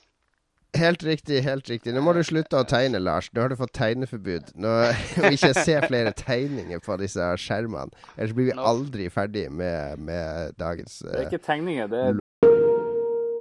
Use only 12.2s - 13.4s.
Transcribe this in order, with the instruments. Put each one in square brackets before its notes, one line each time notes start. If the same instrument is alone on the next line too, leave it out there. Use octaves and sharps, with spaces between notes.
[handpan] A#4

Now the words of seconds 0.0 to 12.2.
Helt riktig, helt riktig. Nå må du slutte å tegne, Lars. Nå har du fått tegneforbud. Nå må vi ikke se flere tegninger på disse skjermene. Ellers blir vi aldri ferdig med, med dagens Det er eh, ikke tegninger, det er